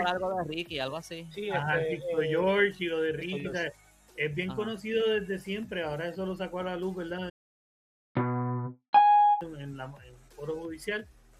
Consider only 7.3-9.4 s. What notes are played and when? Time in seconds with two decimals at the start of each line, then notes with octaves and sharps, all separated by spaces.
8.17 B2
8.94 G#5